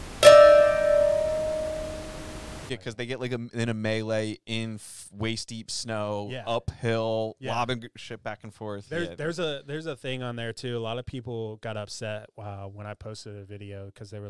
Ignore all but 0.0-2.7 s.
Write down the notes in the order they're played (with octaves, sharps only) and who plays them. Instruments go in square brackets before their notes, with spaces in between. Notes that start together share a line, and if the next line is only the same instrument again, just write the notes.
[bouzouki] D#4 D5 E5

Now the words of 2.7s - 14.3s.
Yeah, because they get like a, in a melee in f- waist deep snow, Yeah. uphill, Yeah. lobbing shit back and forth. There's yeah, there's a there's a thing on there too. A lot of people got upset uh, when I posted a video because they were